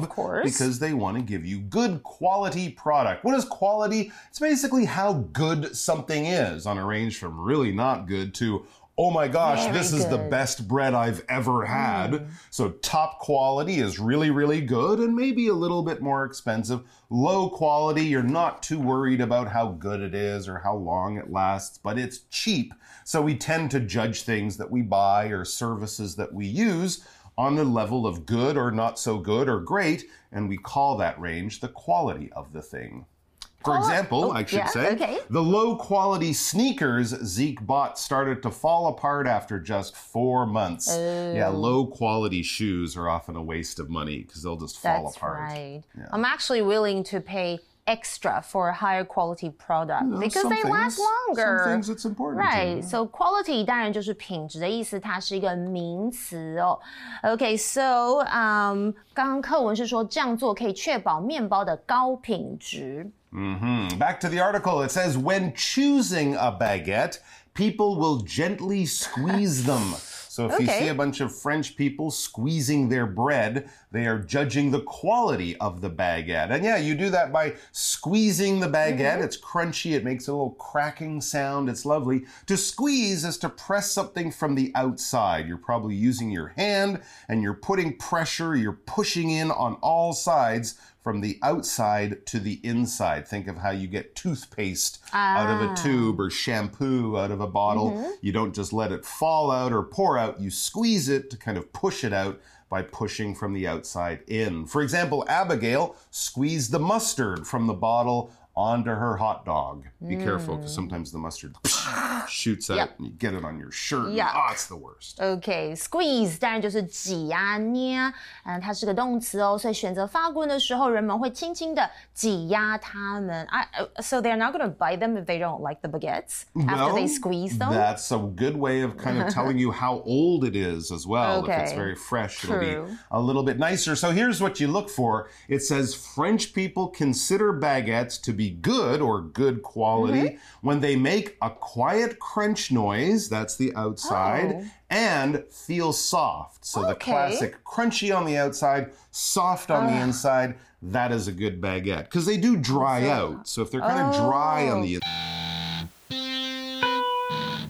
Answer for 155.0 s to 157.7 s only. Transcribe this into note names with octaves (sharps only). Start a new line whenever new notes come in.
E2 G5
C4
B4
D#2 A2